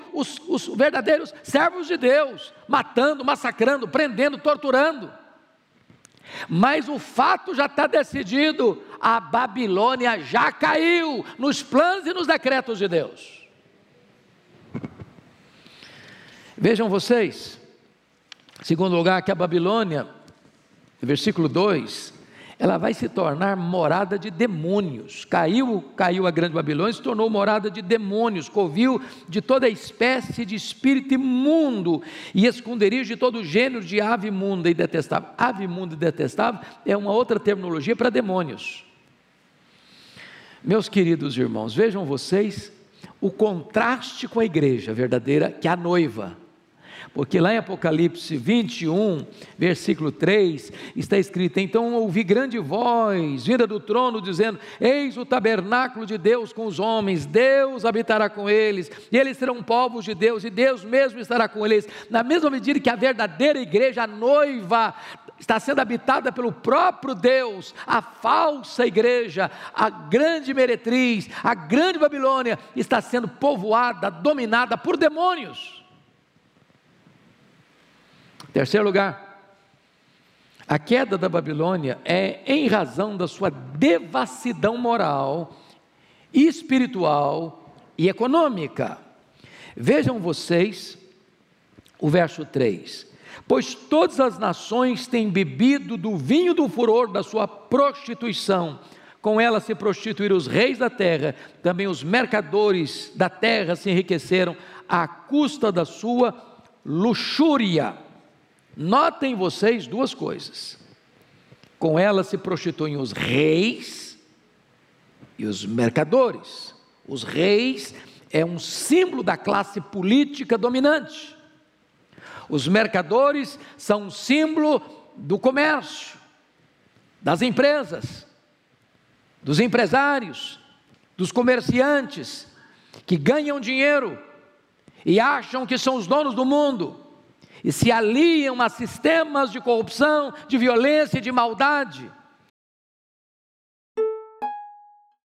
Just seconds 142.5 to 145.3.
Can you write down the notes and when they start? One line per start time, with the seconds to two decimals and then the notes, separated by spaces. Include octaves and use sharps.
143.97 A4
144.42 G#5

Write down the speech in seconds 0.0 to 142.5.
os, os verdadeiros servos de Deus, matando, massacrando, prendendo, torturando. Mas o fato já está decidido: a Babilônia já caiu nos planos e nos decretos de Deus. Vejam vocês, segundo lugar, que a Babilônia, versículo 2, ela vai se tornar morada de demônios. Caiu, caiu a grande Babilônia, se tornou morada de demônios, covil de toda espécie de espírito imundo e esconderijo de todo gênero de ave imunda e detestável. Ave imunda e detestável é uma outra terminologia para demônios. Meus queridos irmãos, vejam vocês o contraste com a igreja verdadeira, que é a noiva. Porque lá em Apocalipse 21, versículo 3, está escrito: Então ouvi grande voz vinda do trono, dizendo: Eis o tabernáculo de Deus com os homens, Deus habitará com eles, e eles serão povos de Deus, e Deus mesmo estará com eles. Na mesma medida que a verdadeira igreja, a noiva, está sendo habitada pelo próprio Deus, a falsa igreja, a grande meretriz, a grande Babilônia, está sendo povoada, dominada por demônios. Terceiro lugar, a queda da Babilônia é em razão da sua devassidão moral, espiritual e econômica. Vejam vocês o verso 3: Pois todas as nações têm bebido do vinho do furor da sua prostituição, com ela se prostituíram os reis da terra, também os mercadores da terra se enriqueceram à custa da sua luxúria. Notem vocês duas coisas. Com ela se prostituem os reis e os mercadores. Os reis é um símbolo da classe política dominante. Os mercadores são um símbolo do comércio, das empresas, dos empresários, dos comerciantes que ganham dinheiro e acham que são os donos do mundo e se aliam a sistemas de corrupção, de violência e de maldade.